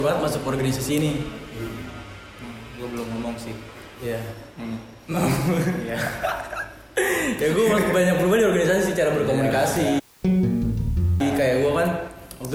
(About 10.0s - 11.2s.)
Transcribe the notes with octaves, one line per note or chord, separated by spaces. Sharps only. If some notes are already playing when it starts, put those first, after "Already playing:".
F#3
A#2
A1
D1
F2